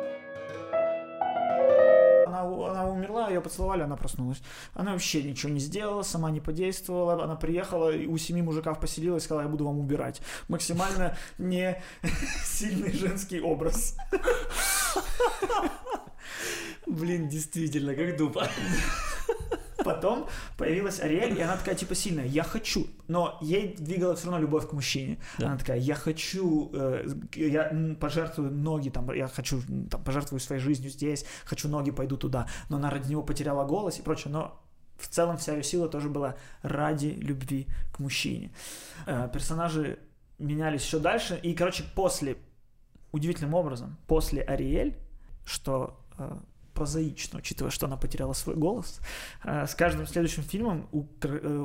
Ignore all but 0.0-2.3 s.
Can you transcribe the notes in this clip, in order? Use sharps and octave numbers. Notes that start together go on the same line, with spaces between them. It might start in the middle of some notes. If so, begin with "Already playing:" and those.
Already playing: D#3 C#5
D#3
D#3
E3
E5
F#5
F5
F3 E5
C#5
F3 D5
D#5
E5